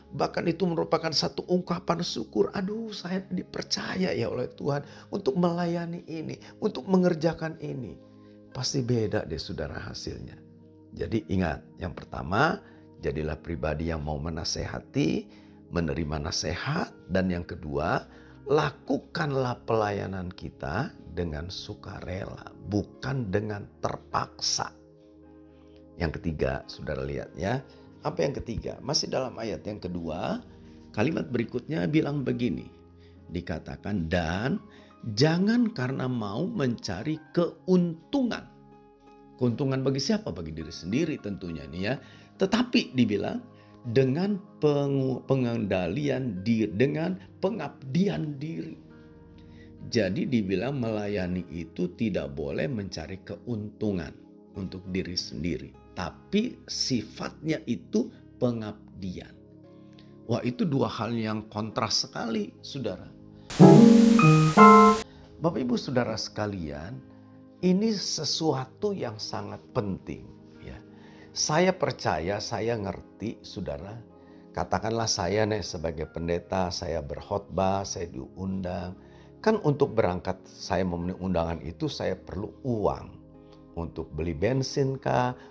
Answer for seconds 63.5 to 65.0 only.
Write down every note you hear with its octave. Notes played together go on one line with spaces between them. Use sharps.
D3 D#3 F#3 G3 E4 G#4
G#3 A#3 C#4
D#3 D#6
G#3 A4 F5 C6 E6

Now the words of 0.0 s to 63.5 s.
Bahkan itu merupakan satu ungkapan syukur. Aduh saya dipercaya ya oleh Tuhan untuk melayani ini. Untuk mengerjakan ini. Pasti beda deh saudara hasilnya. Jadi ingat yang pertama jadilah pribadi yang mau menasehati. Menerima nasihat. Dan yang kedua lakukanlah pelayanan kita dengan sukarela. Bukan dengan terpaksa. Yang ketiga, saudara lihat ya. Apa yang ketiga? Masih dalam ayat yang kedua, kalimat berikutnya bilang begini. Dikatakan dan jangan karena mau mencari keuntungan. Keuntungan bagi siapa? Bagi diri sendiri tentunya nih ya. Tetapi dibilang dengan pengendalian diri, dengan pengabdian diri. Jadi dibilang melayani itu tidak boleh mencari keuntungan untuk diri sendiri tapi sifatnya itu pengabdian. Wah, itu dua hal yang kontras sekali, saudara.